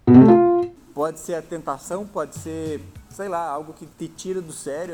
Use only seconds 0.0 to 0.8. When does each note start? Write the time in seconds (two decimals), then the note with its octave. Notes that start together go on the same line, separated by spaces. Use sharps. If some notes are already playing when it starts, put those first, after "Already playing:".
0.07 B2
0.14 C3
0.21 A3
0.28 F4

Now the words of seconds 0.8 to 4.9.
Pode ser a tentação, pode ser sei lá, algo que te tira do sério,